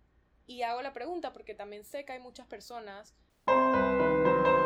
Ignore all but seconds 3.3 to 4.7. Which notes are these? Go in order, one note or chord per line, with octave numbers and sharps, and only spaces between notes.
C3 C5
C2 B4
D#3 B4
F#3 C5
C5